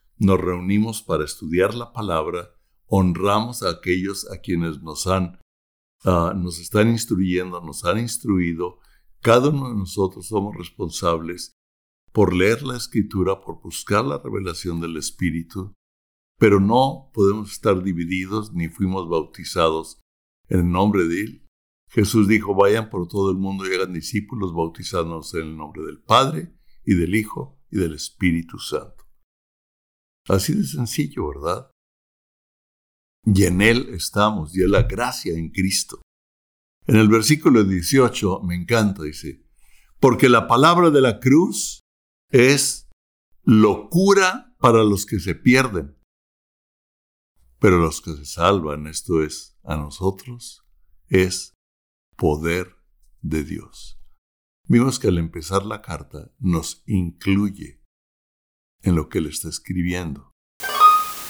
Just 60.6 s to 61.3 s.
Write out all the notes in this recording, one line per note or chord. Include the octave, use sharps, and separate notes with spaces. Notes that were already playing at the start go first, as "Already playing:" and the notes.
G5
D5
C#6
D#6